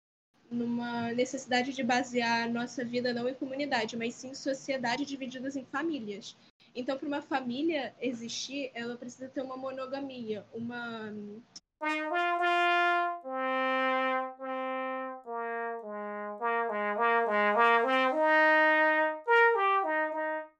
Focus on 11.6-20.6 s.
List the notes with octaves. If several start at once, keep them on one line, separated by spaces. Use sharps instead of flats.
D#4
F4
F4
C4
C4
A#3
G#3
A#3
G#3
A#3
G#3
A#3
C4
D#4
A#4
G4
D#4
D#4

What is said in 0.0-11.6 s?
numa necessidade de basear nossa vida não em comunidade, mas sim em sociedade divididas em famílias. Então, para uma família existir, ela precisa ter uma monogamia, uma,